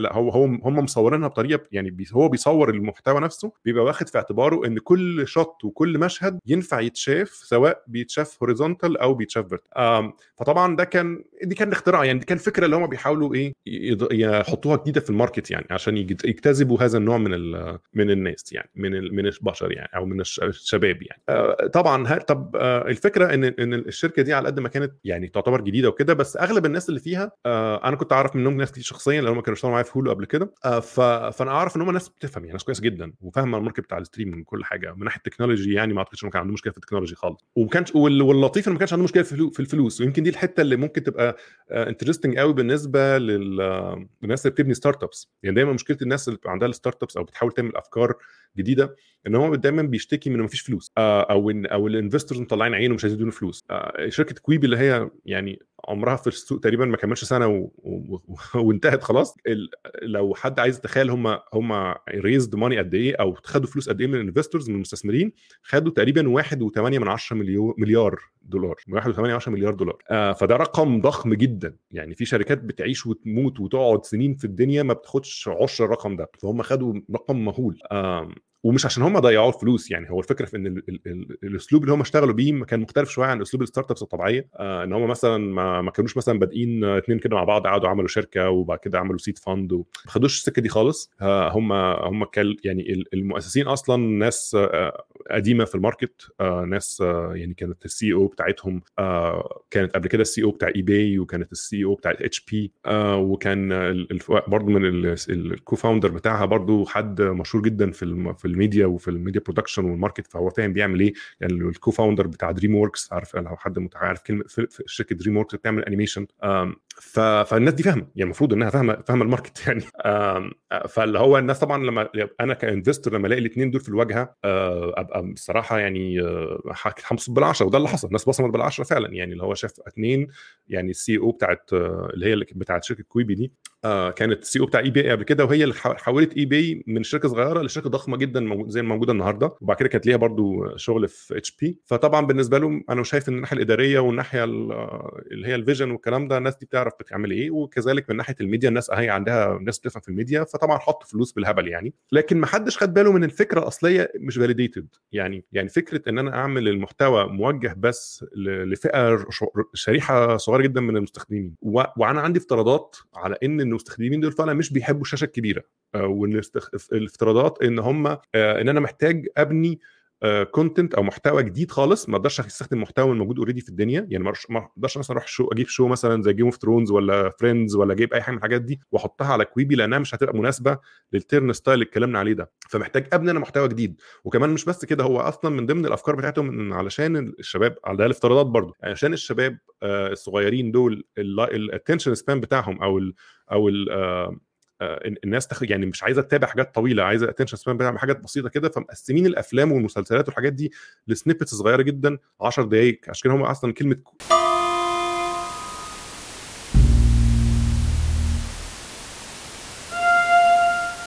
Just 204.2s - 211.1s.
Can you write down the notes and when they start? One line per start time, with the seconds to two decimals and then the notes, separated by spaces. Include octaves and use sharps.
204.30 F4 E5 B5 C6 D6 D#6
206.74 D#1 A#1
209.93 F5